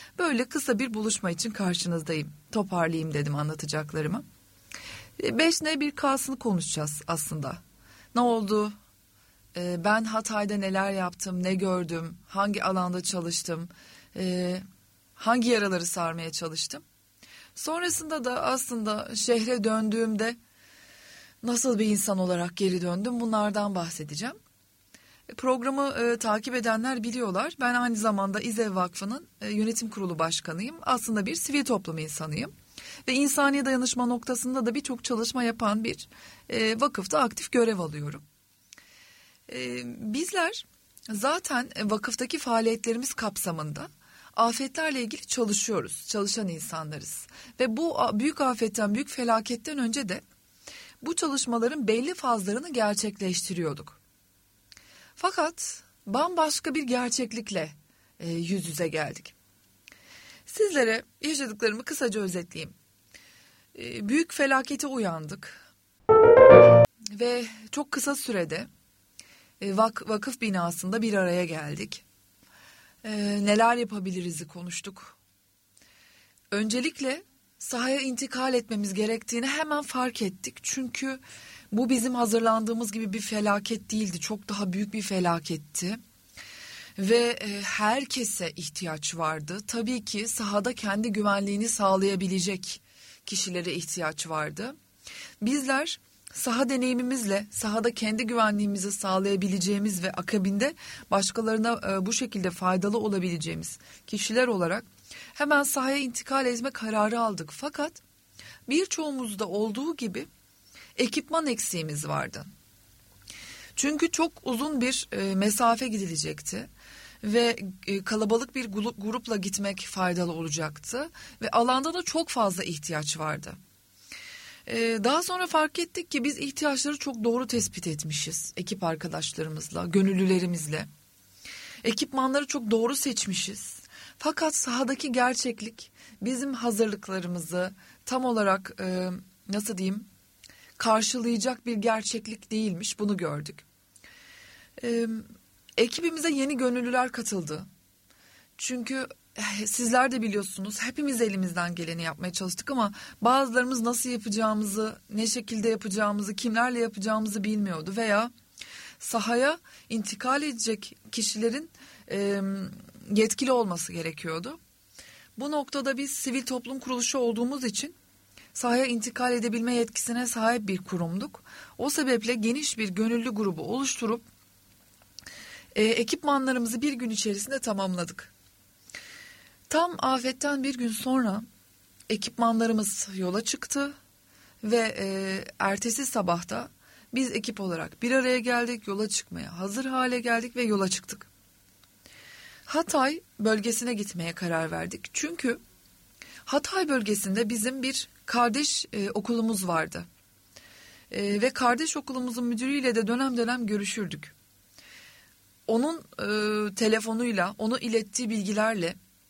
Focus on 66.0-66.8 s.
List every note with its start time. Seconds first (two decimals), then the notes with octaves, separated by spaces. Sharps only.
66.09 A4
66.23 A#4
66.37 C5
66.49 A#2 F3 A#3 A#4 D5